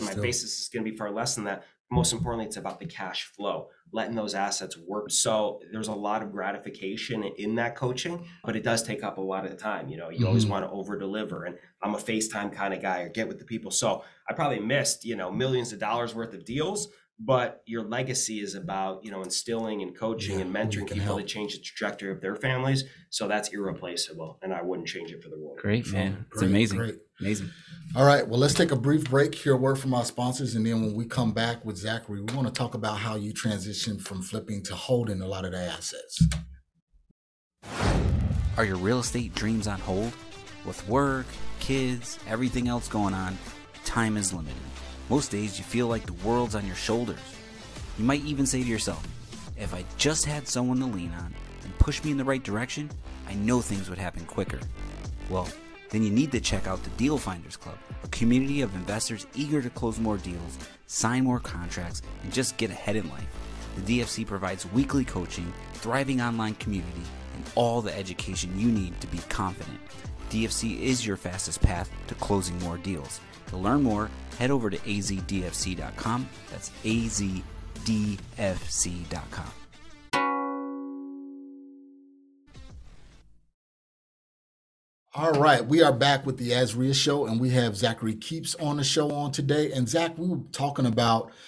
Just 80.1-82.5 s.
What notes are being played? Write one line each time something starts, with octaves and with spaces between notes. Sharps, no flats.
C#4 F#4 B4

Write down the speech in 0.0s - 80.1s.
My Still. basis is going to be far less than that. Most importantly, it's about the cash flow, letting those assets work. So there's a lot of gratification in that coaching, but it does take up a lot of the time. You know, you always Mhm. want to over deliver. And I'm a FaceTime kind of guy or get with the people. So I probably missed, you know, millions of dollars worth of deals. But your legacy is about, you know, instilling and coaching Yeah, and mentoring people help. to change the trajectory of their families. So that's irreplaceable. And I wouldn't change it for the world. Great, man. it's Great, amazing. great. Amazing. All right, well, let's take a brief break, hear a word from our sponsors, and then when we come back with Zachary, we want to talk about how you transition from flipping to holding a lot of the assets. Are your real estate dreams on hold? With work, kids, everything else going on, time is limited. Most days you feel like the world's on your shoulders. You might even say to yourself, if I just had someone to lean on and push me in the right direction, I know things would happen quicker. Well, then you need to check out the Deal Finders Club, a community of investors eager to close more deals, sign more contracts, and just get ahead in life. The DFC provides weekly coaching, thriving online community, and all the education you need to be confident. DFC is your fastest path to closing more deals. To learn more, head over to azdfc.com. That's azdfc.com.